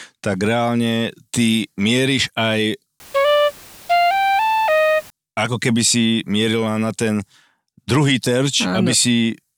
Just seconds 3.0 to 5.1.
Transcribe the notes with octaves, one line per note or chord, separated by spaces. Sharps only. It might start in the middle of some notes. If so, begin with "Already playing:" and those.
C#5
D5
F5
G5
A5
D#5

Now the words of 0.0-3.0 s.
tak reálne ty mieríš aj,